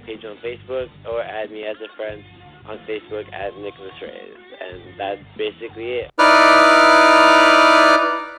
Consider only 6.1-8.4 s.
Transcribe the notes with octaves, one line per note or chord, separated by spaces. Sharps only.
D#4 E4 B4 D5 F6